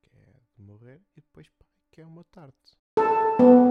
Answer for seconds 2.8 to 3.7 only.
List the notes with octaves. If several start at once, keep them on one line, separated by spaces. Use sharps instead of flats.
A4
B3